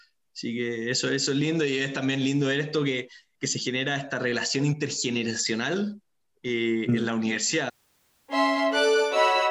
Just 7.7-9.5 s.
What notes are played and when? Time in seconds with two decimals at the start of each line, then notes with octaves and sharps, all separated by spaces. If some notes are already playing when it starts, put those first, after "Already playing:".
8.32 C#4 E5 C6
8.72 A4 D5 D6 F#6
9.13 F#4 C#5 D#5 B5 E6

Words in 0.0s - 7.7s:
Así que eso, eso es lindo y es también lindo ver esto que, que se genera esta relación intergeneracional eh, en la universidad.